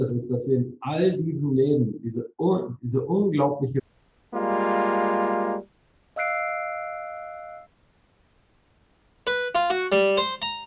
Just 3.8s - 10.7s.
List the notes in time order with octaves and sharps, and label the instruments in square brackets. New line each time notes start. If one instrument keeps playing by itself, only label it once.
[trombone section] G3 G#3 A#3 F4
[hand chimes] D#5 F5 E6 F#6 C7 D7
[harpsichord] B4
F4
F#4
G3
C5
A#5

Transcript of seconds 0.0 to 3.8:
es ist, dass wir in all diesen Läden diese, diese unglaubliche